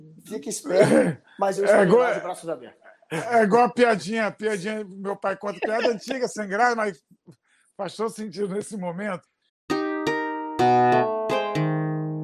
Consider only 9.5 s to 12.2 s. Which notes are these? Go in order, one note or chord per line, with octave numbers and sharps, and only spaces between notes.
D#4 G4
A#4
B2
A3
G#3 C5 G5
D#3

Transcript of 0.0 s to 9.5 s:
Fica esperto. Mas eu estou é igual, de braços abertos. É igual a piadinha, a piadinha, meu pai conta piada antiga, sem graça, mas faz todo sentido nesse momento.